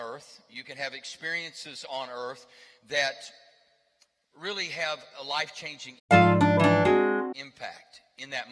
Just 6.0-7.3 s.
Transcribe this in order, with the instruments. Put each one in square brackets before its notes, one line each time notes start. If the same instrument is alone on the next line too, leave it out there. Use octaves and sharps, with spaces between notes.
[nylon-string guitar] G#2 F3 D5 [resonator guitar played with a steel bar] F4 A4 F5
[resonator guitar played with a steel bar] D4
E3 D4
[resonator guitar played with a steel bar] G#3 [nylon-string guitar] C4 F#4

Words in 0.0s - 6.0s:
earth, you can have experiences on earth that really have a life changing